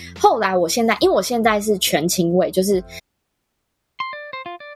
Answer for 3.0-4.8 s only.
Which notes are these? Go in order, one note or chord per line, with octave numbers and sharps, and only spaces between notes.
C6
D5
C5
F4
D5